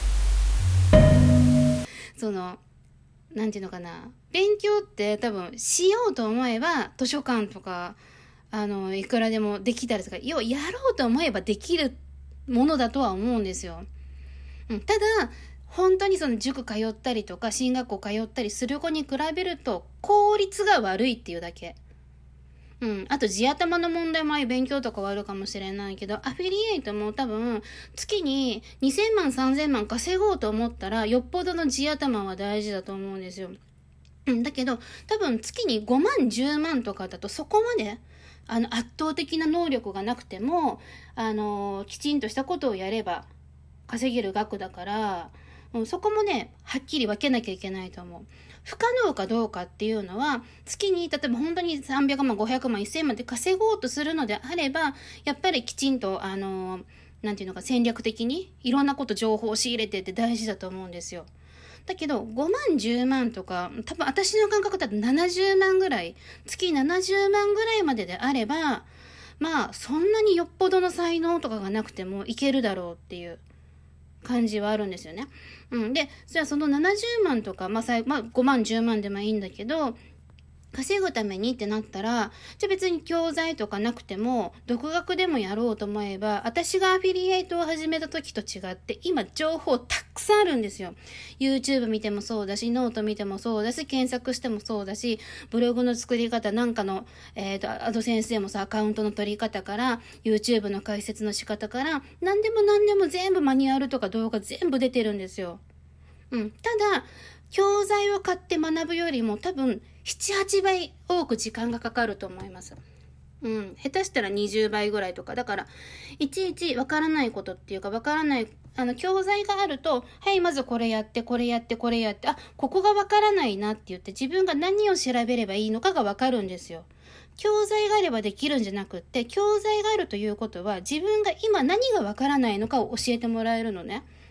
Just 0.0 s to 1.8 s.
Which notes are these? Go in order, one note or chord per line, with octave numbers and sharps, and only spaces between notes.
G1
F#2
D3 B3 D#5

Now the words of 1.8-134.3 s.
その、なんていうのかな。勉強って多分しようと思えば図書館とか、あの、いくらでもできたりとか、要はやろうと思えばできるものだとは思うんですよ。うん、ただ、本当にその塾通ったりとか、進学校通ったりする子に比べると、効率が悪いっていうだけ。うん。あと、地頭の問題もああいう勉強とかはあるかもしれないけど、アフィリエイトも多分、月に2000万、3000万稼ごうと思ったら、よっぽどの地頭は大事だと思うんですよ。うん。だけど、多分月に5万、10万とかだとそこまで、あの、圧倒的な能力がなくても、あの、きちんとしたことをやれば、稼げる額だから、うん、そこもね、はっきり分けなきゃいけないと思う。不可能かどうかっていうのは、月に、例えば本当に300万、500万、1000万で稼ごうとするのであれば、やっぱりきちんと、あの、なんていうのか戦略的に、いろんなこと情報を仕入れてって大事だと思うんですよ。だけど、5万、10万とか、多分私の感覚だと70万ぐらい、月70万ぐらいまでであれば、まあ、そんなによっぽどの才能とかがなくてもいけるだろうっていう。感じはあるんですよね。うん。で、じゃあその70万とか、まあ、まあ、5万、10万でもいいんだけど、稼ぐためにってなったら、じゃ別に教材とかなくても、独学でもやろうと思えば、私がアフィリエイトを始めた時と違って、今情報たくさんあるんですよ。YouTube 見てもそうだし、ノート見てもそうだし、検索してもそうだし、ブログの作り方なんかの、えっ、ー、と、 AdSense もさ、アカウントの取り方から、YouTube の解説の仕方から、何でも何でも全部マニュアルとか動画全部出てるんですよ。うん。ただ、教材を買って学ぶよりも多分7、8倍多く時間がかかると思います。うん。下手したら20倍ぐらいとか。だから、いちいちわからないことっていうか、わからない、あの、教材があると、はい、まずこれやって、これやって、これやって、あ、ここがわからないなって言って、自分が何を調べればいいのかがわかるんですよ。教材があればできるんじゃなくって、教材があるということは、自分が今何がわからないのかを教えてもらえるのね。